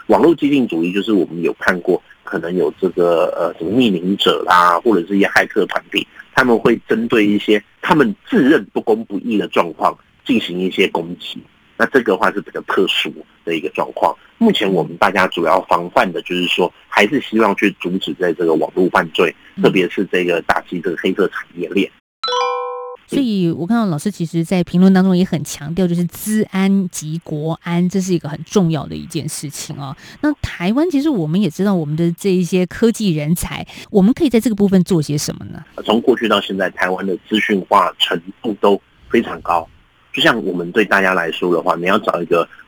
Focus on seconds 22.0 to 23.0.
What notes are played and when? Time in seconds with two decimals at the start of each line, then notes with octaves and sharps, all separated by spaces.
22.24 E6
22.28 B4
22.32 B5
22.36 C6
22.41 G5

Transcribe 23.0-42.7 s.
所以我看到老师其实，在评论当中也很强调，就是资安及国安，这是一个很重要的一件事情哦。那台湾其实我们也知道，我们的这一些科技人才，我们可以在这个部分做些什么呢？从过去到现在，台湾的资讯化程度都非常高。就像我们对大家来说的话，你要找一个。